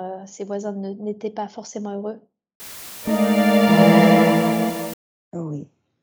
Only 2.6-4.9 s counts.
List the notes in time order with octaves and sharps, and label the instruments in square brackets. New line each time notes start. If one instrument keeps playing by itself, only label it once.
[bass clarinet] G#3 [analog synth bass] A3 [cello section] D#4 [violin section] A#4 D5 F5
[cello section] E3 F3 E4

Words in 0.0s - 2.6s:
euh, ses voisins n'étaient pas forcément heureux.